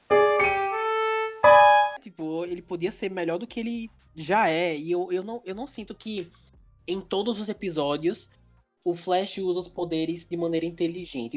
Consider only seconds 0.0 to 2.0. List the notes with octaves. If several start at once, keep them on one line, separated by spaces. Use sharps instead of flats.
G#4 D5
G4 C#7 D#7
A4
D5 G#5 B5 D#6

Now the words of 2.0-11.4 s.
Tipo, ele podia ser melhor do que ele já é. E eu, eu, não, eu não sinto que em todos os episódios o Flash usa os poderes de maneira inteligente.